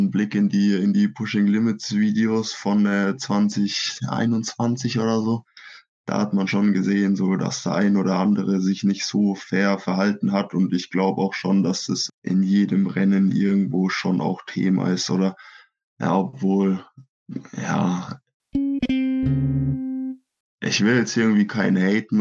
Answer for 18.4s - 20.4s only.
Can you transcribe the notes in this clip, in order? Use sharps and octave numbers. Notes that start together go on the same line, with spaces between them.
C#4
B3
C4
D2 C#3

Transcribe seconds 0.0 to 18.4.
ein Blick in die in die Pushing Limits Videos von äh, 2021 oder so. Da hat man schon gesehen, so dass der ein oder andere sich nicht so fair verhalten hat. Und ich glaube auch schon, dass es in jedem Rennen irgendwo schon auch Thema ist oder? Ja, obwohl ja,